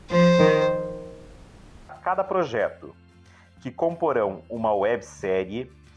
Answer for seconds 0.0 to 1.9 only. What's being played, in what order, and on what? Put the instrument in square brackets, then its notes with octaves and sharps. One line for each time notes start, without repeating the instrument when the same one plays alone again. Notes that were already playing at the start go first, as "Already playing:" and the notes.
[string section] F3 [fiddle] C5
[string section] D#3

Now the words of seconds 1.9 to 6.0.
cada projeto, que comporão uma websérie